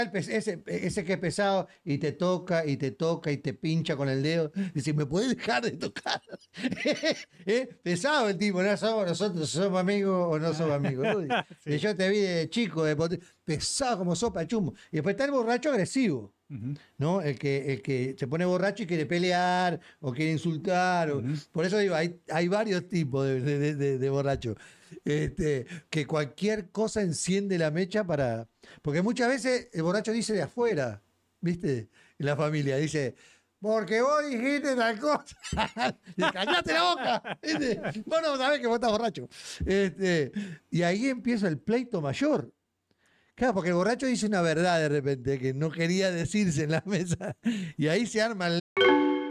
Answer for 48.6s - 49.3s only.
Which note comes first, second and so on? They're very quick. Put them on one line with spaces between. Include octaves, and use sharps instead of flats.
G4 B4 F#4 D4